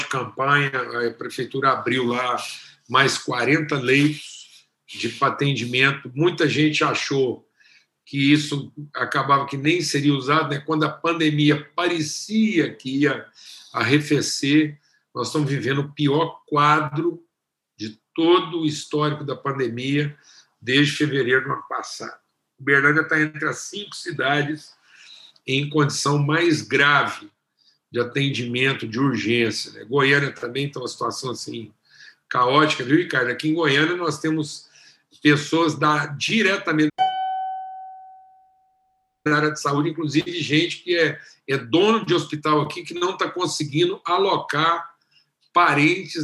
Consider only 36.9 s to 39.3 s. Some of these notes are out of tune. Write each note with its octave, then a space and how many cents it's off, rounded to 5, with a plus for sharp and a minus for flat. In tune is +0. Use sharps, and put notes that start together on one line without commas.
F#5 +40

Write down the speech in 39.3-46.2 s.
da área de saúde, inclusive gente que é, é dono de hospital aqui que não está conseguindo alocar parentes